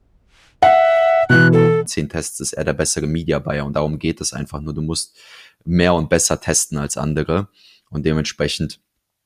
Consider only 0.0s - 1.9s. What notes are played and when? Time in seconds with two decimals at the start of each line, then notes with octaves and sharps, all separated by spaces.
0.63 E5 F#5
1.30 B2 E3 F#6
1.53 A4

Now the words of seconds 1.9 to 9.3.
zehn Tests, ist er der bessere Media Buyer. Und darum geht es einfach nur. Du musst mehr und besser testen als andere. Und dementsprechend